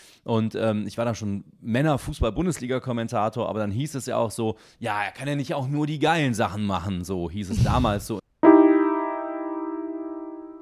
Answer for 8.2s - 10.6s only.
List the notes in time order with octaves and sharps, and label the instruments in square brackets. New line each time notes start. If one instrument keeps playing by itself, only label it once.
[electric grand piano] D#4 E4 G4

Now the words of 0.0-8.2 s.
und ähm, ich war dann schon Männer-Fußball-Bundesliga-Kommentator, aber dann hieß es ja auch so, ja, er kann ja nicht auch nur die geilen Sachen machen, so hieß es damals so